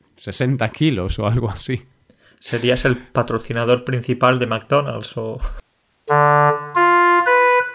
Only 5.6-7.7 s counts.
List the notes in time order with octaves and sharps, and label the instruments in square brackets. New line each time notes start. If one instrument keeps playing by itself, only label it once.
[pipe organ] D3
F4
B4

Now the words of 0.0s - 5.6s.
60 kilos o algo así. ¿Serías el patrocinador principal de McDonald's o,